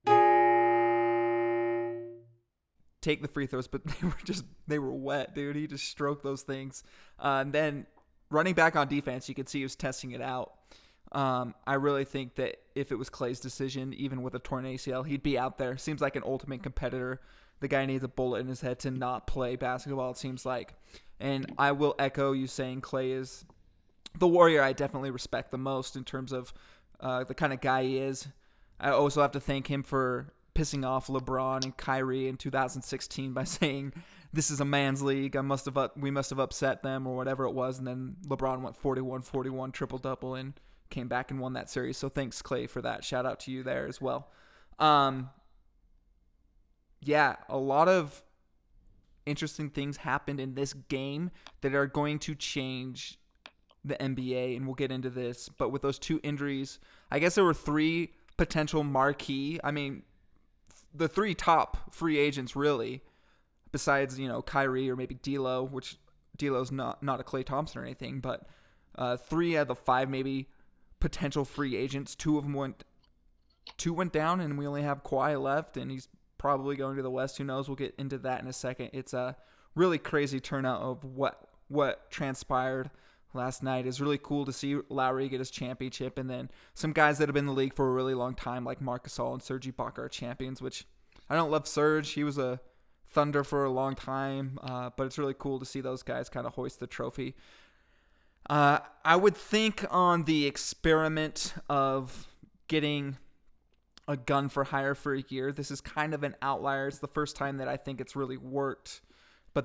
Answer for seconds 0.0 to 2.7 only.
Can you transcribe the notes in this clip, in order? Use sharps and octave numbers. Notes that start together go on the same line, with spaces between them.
A#2 G#4